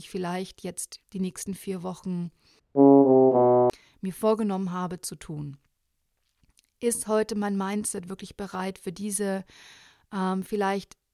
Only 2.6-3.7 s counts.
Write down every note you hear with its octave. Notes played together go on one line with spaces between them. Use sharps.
C#3
C3
B2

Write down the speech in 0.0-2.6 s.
ich vielleicht jetzt die nächsten vier Wochen